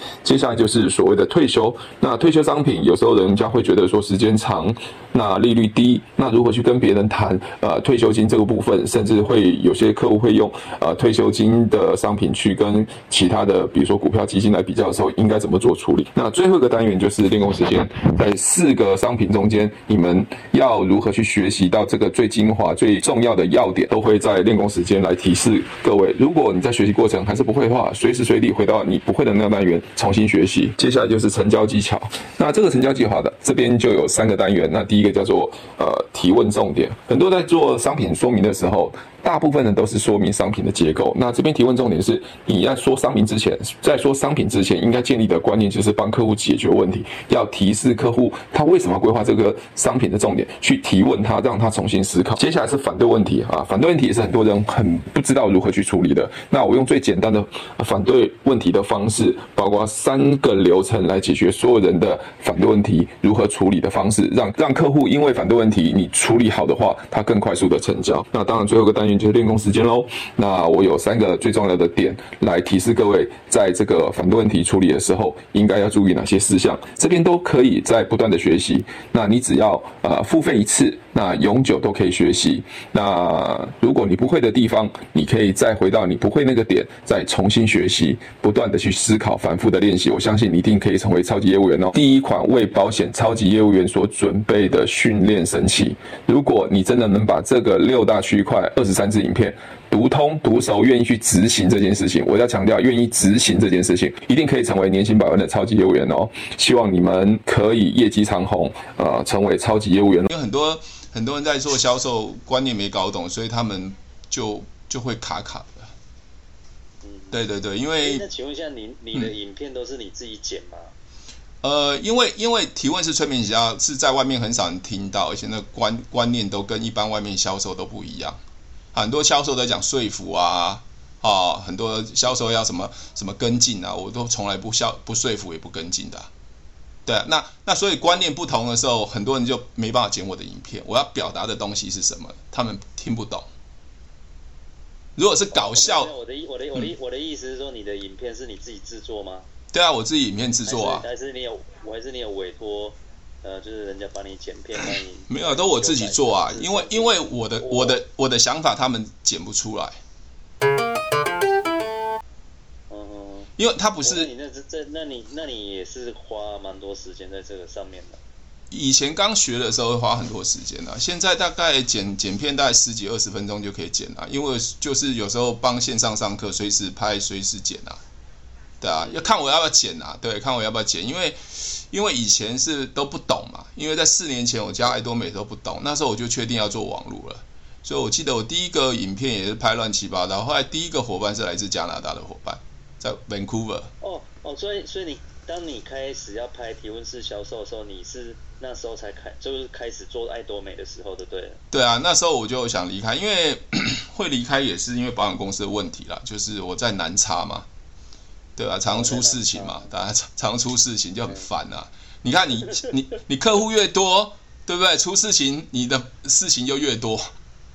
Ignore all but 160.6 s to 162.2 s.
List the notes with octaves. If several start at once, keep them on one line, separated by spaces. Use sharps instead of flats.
C#3
A#3
D#5
D3
F3
G4
E4
A3